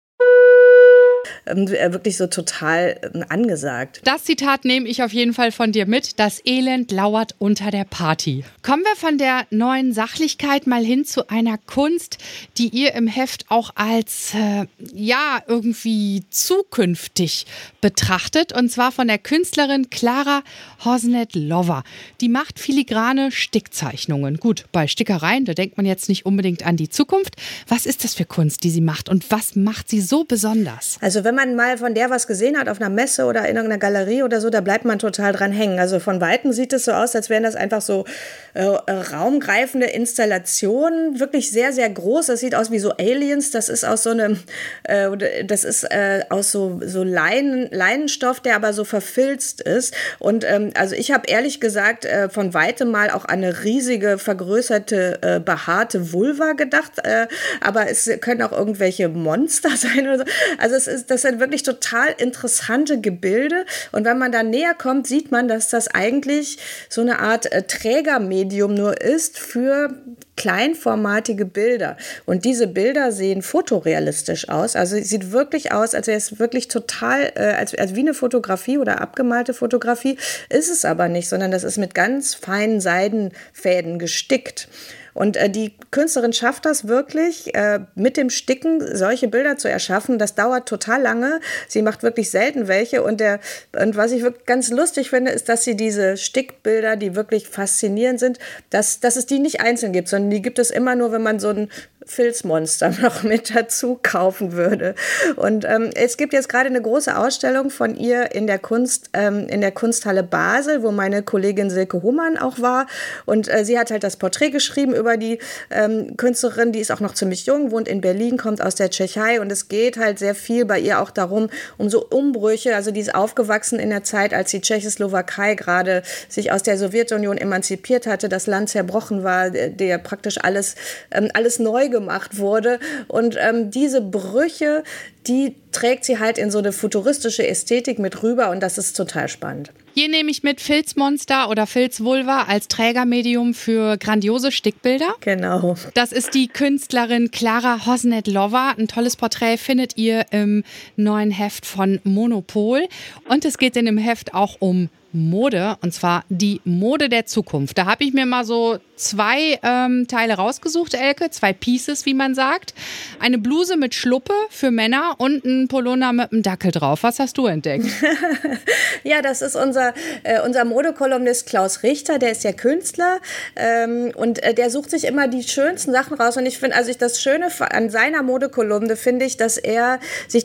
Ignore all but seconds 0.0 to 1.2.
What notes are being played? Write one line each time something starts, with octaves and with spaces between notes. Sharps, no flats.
B4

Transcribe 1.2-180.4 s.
ähm, wirklich so total ähm, angesagt. Das Zitat nehme ich auf jeden Fall von dir mit. Das Elend lauert unter der Party. Kommen wir von der neuen Sachlichkeit mal hin zu einer Kunst, die ihr im Heft auch als, äh, ja, irgendwie zukünftig betrachtet. Und zwar von der Künstlerin Clara Hosnet-Lover. Die macht filigrane Stickzeichnungen. Gut, bei Stickereien, da denkt man jetzt nicht unbedingt an die Zukunft. Was ist das für Kunst, die sie macht und was macht sie so besonders? Also wenn man mal von der was gesehen hat auf einer Messe oder oder in irgendeiner Galerie oder so, da bleibt man total dran hängen. Also von Weitem sieht es so aus, als wären das einfach so äh, raumgreifende Installationen, wirklich sehr, sehr groß. Das sieht aus wie so Aliens. Das ist aus so einem, äh, das ist äh, aus so, so Leinen, Leinenstoff, der aber so verfilzt ist. Und ähm, also ich habe ehrlich gesagt äh, von weitem mal auch eine riesige, vergrößerte, äh, behaarte Vulva gedacht. Äh, aber es können auch irgendwelche Monster sein oder so. Also es ist, das sind wirklich total interessante Gebilde. Und wenn man da näher kommt, sieht man, dass das eigentlich so eine Art äh, Trägermedium nur ist für kleinformatige Bilder. Und diese Bilder sehen fotorealistisch aus. Also es sieht wirklich aus, als wäre es wirklich total, äh, als, als wie eine Fotografie oder abgemalte Fotografie. Ist es aber nicht, sondern das ist mit ganz feinen Seidenfäden gestickt. Und äh, die Künstlerin schafft das wirklich, äh, mit dem Sticken solche Bilder zu erschaffen. Das dauert total lange. Sie macht wirklich selten welche. Und, der, und was ich wirklich ganz lustig finde, ist, dass sie diese Stickbilder, die wirklich faszinierend sind, dass, dass es die nicht einzeln gibt, sondern die gibt es immer nur, wenn man so ein Filzmonster noch mit dazu kaufen würde. Und ähm, es gibt jetzt gerade eine große Ausstellung von ihr in der Kunst, ähm, in der Kunsthalle Basel, wo meine Kollegin Silke Humann auch war. Und äh, sie hat halt das Porträt geschrieben über die ähm, Künstlerin, die ist auch noch ziemlich jung, wohnt in Berlin, kommt aus der Tschechei und es geht halt sehr viel bei ihr auch darum, um so Umbrüche. Also die ist aufgewachsen in der Zeit, als die Tschechoslowakei gerade sich aus der Sowjetunion emanzipiert hatte, das Land zerbrochen war, der, der praktisch alles, ähm, alles neu gemacht wurde. Und ähm, diese Brüche, die trägt sie halt in so eine futuristische Ästhetik mit rüber und das ist total spannend. Hier nehme ich mit Filzmonster oder Filzvulva als Trägermedium für grandiose Stickbilder. Genau. Das ist die Künstlerin Clara Hosnet-Lover. Ein tolles Porträt findet ihr im neuen Heft von Monopol. Und es geht in dem Heft auch um Mode und zwar die Mode der Zukunft. Da habe ich mir mal so zwei ähm, Teile rausgesucht, Elke, zwei Pieces, wie man sagt. Eine Bluse mit Schluppe für Männer und ein Polunder mit einem Dackel drauf. Was hast du entdeckt? ja, das ist unser, äh, unser Modekolumnist Klaus Richter, der ist ja Künstler ähm, und äh, der sucht sich immer die schönsten Sachen raus. Und ich finde, also ich das Schöne an seiner Modekolumne finde ich, dass er sich